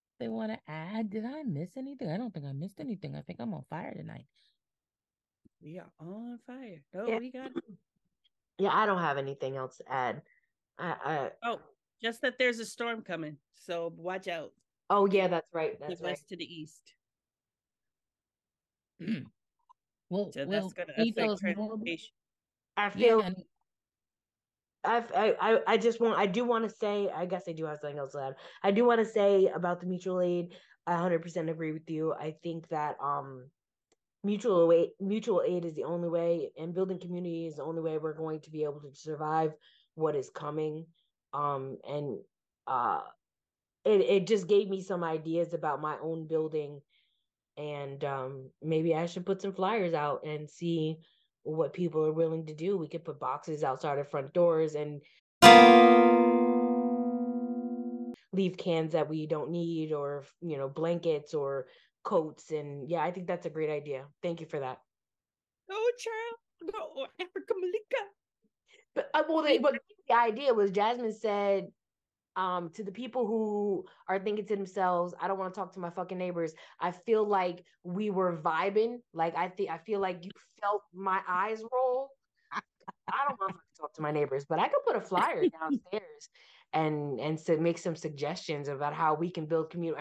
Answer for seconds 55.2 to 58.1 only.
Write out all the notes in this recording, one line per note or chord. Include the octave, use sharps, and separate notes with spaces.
A#3 B3 F4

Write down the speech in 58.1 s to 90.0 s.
leave cans that we don't need or you know blankets or coats and yeah, I think that's a great idea. Thank you for that. Go, child. Go, Africa Malika. But uh, well, the, but the idea was Jasmine said um to the people who are thinking to themselves, I don't want to talk to my fucking neighbors. I feel like we were vibing. Like I think I feel like you felt my eyes roll. I don't want to talk to my neighbors, but I could put a flyer downstairs and and so make some suggestions about how we can build community.